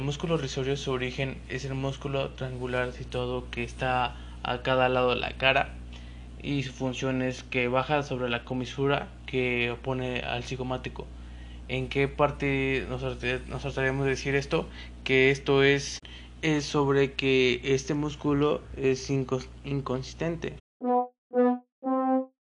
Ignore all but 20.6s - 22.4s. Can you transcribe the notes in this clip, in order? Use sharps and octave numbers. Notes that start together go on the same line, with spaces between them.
B3
B3
C4